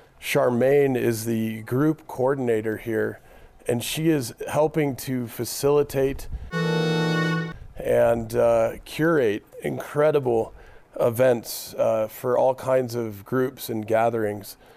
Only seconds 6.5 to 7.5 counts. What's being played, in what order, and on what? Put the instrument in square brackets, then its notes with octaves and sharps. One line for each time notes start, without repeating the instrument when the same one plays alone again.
[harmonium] A#2 D#3 A4 [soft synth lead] E3 [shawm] F#4